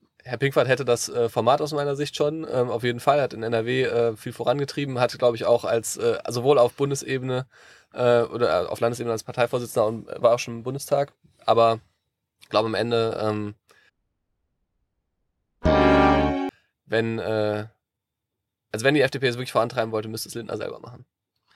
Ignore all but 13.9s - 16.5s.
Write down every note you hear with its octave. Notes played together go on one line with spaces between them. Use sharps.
D2 G3 A#3 C#4 F#4 D#5 G5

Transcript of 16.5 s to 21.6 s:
wenn äh, also wenn die FDP es wirklich vorantreiben wollte, müsste es Lindner selber machen.